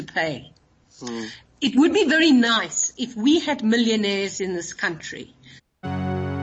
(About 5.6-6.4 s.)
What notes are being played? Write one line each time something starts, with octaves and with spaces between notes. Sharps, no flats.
F#2 C#3 F#3 F#5